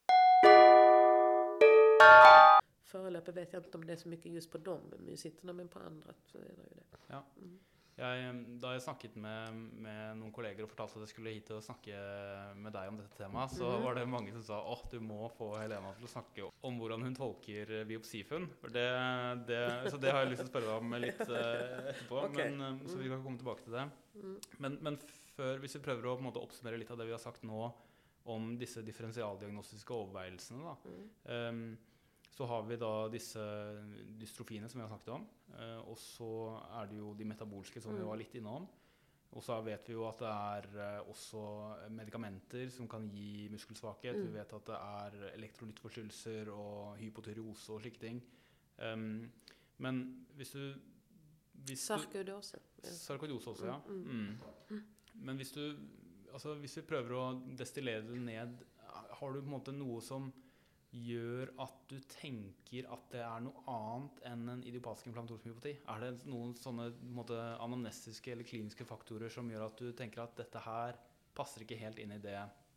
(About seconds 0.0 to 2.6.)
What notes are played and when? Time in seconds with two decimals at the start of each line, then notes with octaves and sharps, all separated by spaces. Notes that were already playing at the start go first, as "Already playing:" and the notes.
0.09 F#5
0.43 F4 G#4 D#5 F#5 D6
1.61 A4 D5
2.00 D#5 A5 C#6 F6 G6 A6
2.21 G5 G#5 B5 D#6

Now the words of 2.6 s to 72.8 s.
förelöpet vet jag inte om det är så mycket just på de myositerna, men på andra så är det ju det. Ja. Jeg, da jeg snakket med, med noen kolleger og fortalte at jeg skulle hit og snakke med deg om dette temaet, så Mhm. var det mange som sa åh, du må få Helena til å snakke om hvordan hun tolker biopsifunn. For det, det, så det har jeg lyst til å spørre deg om litt eh, etterpå. Ok. Men, eh, så vi kan komme tilbake til det. Men, men før, hvis vi prøver å måte oppsummere litt av det vi har sagt nå om disse differensialdiagnostiske overveielsene, da. Ehm, så har vi da disse dystrofiene som vi har snakket om. eh, og så er det jo de metabolske som vi var litt innom. Og så vet vi jo at det er eh, også medikamenter som kan gi muskelsvakhet. Vi vet at det er elektrolyttforstyrrelser og hypotyreose og slike ting. Ehm, men hvis du hvis du- Sarkoidose. Ja. Også, ja. Mm. Men hvis du Altså, hvis vi prøver å destillere det ned, har du på en måte noe som gjør at du tenker at det er noe annet enn en idiopatisk inflammatorisk myopati? Er det noen sånne måte, anamnestiske eller kliniske faktorer som gjør at du tenker at dette her passer ikke helt inn i det,